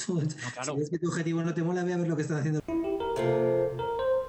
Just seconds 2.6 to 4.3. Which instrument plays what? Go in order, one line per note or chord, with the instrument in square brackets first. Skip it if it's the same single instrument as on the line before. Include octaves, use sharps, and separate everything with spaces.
[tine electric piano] E4
G4
A#4
[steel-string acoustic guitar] C3 F3 A#3 [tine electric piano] A4
[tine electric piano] A#4
C5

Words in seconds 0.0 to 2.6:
Si es que tu objetivo no te mola, voy a ver lo que están haciendo